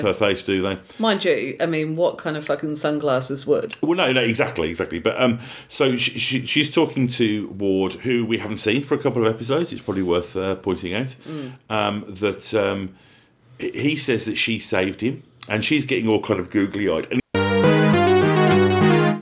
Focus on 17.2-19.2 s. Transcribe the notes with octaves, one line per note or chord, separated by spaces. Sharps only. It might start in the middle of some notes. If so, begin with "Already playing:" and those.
G2 A#4
D#3 G#3 B4
G2 F4
F#4
D#3 G#3 G4
F#4
F4
G2 F#4
F#4
D#3 G#3 F#4
F4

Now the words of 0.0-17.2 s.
of her face, do they? Mind you, I mean, what kind of fucking sunglasses would? Well, no, no, exactly, exactly. But um, so she, she, she's talking to Ward, who we haven't seen for a couple of episodes. It's probably worth uh, pointing out um, that um, he says that she saved him, and she's getting all kind of googly eyed, and